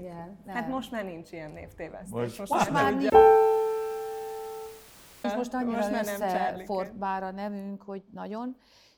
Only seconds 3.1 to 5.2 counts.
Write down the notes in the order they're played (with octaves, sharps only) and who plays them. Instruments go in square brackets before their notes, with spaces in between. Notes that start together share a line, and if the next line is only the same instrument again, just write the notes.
[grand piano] A4 G5